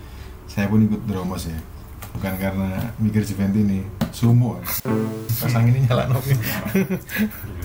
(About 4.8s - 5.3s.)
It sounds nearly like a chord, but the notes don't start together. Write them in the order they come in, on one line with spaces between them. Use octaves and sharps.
C3 A3 A2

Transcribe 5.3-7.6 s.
pasang ini nyala nopi Iya